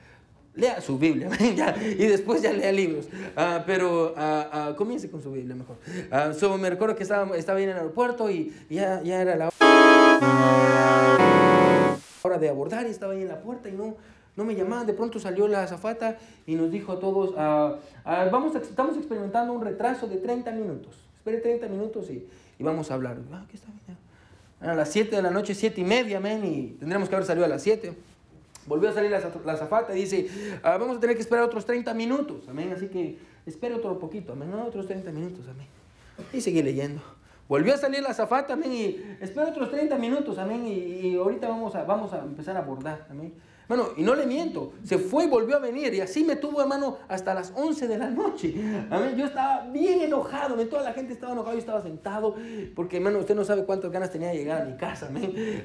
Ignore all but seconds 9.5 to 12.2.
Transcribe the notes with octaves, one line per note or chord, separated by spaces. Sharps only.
C#4 D#4 E4 G#4 A4 G#5
C3 C#4
G#2 D3 F3 F#3 B3 C#4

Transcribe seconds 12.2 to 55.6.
hora de abordar y estaba ahí en la puerta y no, no me llamaban. De pronto salió la azafata y nos dijo a todos, vamos estamos experimentando un retraso de 30 minutos. Espere 30 minutos y, y vamos a hablar. Ah, ¿qué está bien? A las 7 de la noche, 7 y media, men, y tendríamos que haber salido a las 7. Volvió a salir la, la y dice, ah, vamos a tener que esperar otros 30 minutos, amén. Así que espere otro poquito, amén, otros 30 minutos, amén. Y seguí leyendo. Volvió a salir la zafata, amén, y espera otros 30 minutos, amén, y, ahorita vamos a, vamos a empezar a abordar, amén. Bueno, y no le miento, se fue y volvió a venir y así me tuvo, hermano, hasta las 11 de la noche. Amén. Yo estaba bien enojado, toda la gente estaba enojada, yo estaba sentado, porque, hermano, usted no sabe cuántas ganas tenía de llegar a mi casa, amén.